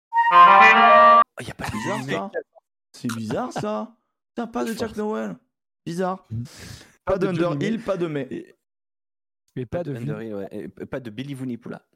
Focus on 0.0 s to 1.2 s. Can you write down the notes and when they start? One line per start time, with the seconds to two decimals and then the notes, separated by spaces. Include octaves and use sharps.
0.13 A#5
0.31 F3 C6
0.45 G3 G5
0.59 A3
0.73 A#3
0.82 F5
0.87 D#5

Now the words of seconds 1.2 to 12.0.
y a pas bizarre ça. C'est bizarre ça. T'as pas de Jack Noel. Bizarre. Pas d'Underhill, pas de May. Mais pas de ouais. Pas de Billy Vunipola.